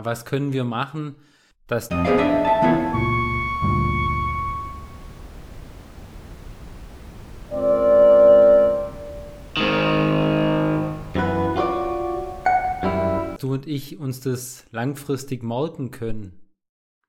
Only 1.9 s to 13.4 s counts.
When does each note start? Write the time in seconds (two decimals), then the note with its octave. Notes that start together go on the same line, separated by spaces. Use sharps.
1.91 F2 D#5
2.05 B3 G#4 C5 D5 F5
2.18 D4 D#5 E5
2.45 E5 A5
2.62 E3 B3 E4 F4 C#5
2.94 C#2 A#2 C#6
3.62 D2 G2 A#2
7.52 C#2 C4 A#4 D5
9.57 G#2 D#3
11.15 F#2 E3 B3 B4
11.56 F4 F#4 B4 C#5 D5
12.46 F#5
12.83 F#2 G3 E4